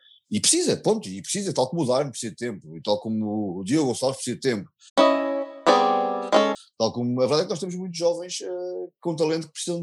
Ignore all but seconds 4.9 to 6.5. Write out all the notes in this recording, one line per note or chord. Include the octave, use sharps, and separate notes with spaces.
C#4 E4 D#5
G3 B3 C4 G#4 D5
G#3 C#4 A4